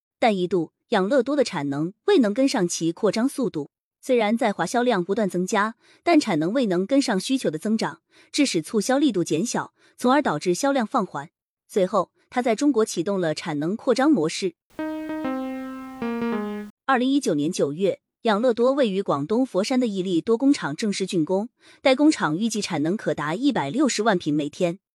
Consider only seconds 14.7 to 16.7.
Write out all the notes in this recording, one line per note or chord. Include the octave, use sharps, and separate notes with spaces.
D#4
D#4
C4
A#3
A#3
G#3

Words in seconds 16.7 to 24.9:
二零一九年九月，养乐多位于广东佛山的益利多工厂正式竣工，该工厂预计产能可达一百六十万瓶每天。